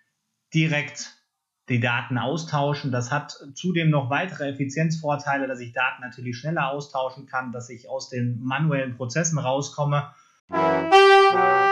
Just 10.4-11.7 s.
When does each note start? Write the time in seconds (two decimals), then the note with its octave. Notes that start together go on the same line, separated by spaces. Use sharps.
10.52 F#2 E3 E4
10.92 G4
11.32 B2 F#3 G4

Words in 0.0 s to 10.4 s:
direkt die Daten austauschen. Das hat zudem noch weitere Effizienzvorteile, dass ich Daten natürlich schneller austauschen kann, dass ich aus den manuellen Prozessen rauskomme.